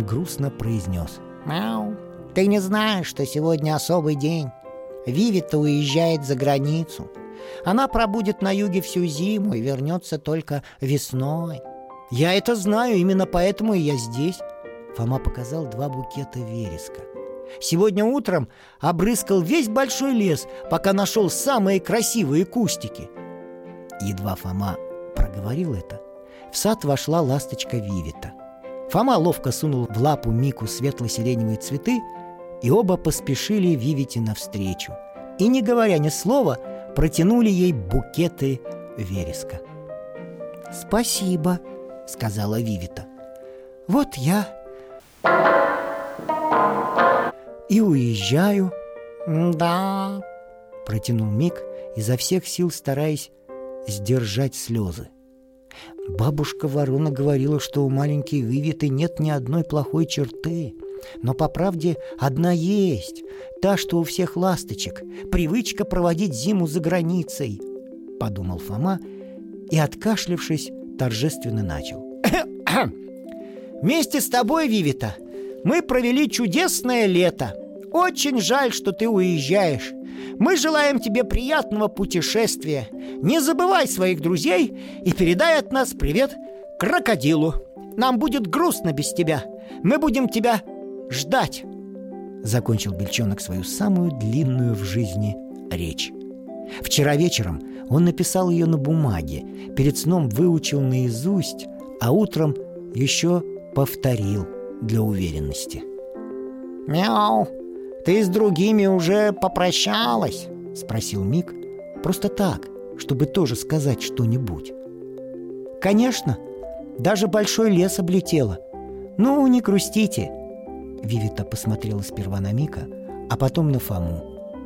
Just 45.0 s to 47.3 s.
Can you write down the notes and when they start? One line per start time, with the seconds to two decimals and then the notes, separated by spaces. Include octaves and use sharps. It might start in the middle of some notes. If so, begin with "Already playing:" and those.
45.24 G#2 E3 F#3 F4 E5
45.44 C#4 D4 A4 B4 C5 E5
46.29 D#4
46.51 C#2 D3 G#3 A#3 B4
46.96 A#2 C#3 F3 B3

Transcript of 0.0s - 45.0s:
грустно произнес. Мяу, ты не знаешь, что сегодня особый день. Вивита уезжает за границу. Она пробудет на юге всю зиму и вернется только весной. Я это знаю, именно поэтому и я здесь Фома показал два букета вереска. Сегодня утром обрыскал весь большой лес, пока нашел самые красивые кустики. Едва Фома проговорил это, в сад вошла ласточка Вивита. Фома ловко сунул в лапу Мику светло-сиреневые цветы, и оба поспешили Вивите навстречу. И, не говоря ни слова, протянули ей букеты вереска. «Спасибо»,— сказала Вивита. «Вот я